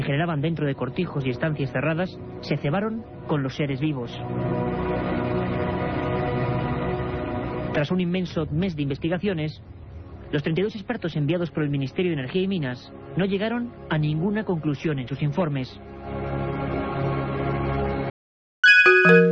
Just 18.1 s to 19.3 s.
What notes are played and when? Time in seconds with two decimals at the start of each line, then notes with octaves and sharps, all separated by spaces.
18.64 F#6 G#6 D#7
18.86 F#4
19.05 F3 A#4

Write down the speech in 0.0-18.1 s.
generaban dentro de cortijos y estancias cerradas se cebaron con los seres vivos. Tras un inmenso mes de investigaciones, los 32 expertos enviados por el Ministerio de Energía y Minas no llegaron a ninguna conclusión en sus informes.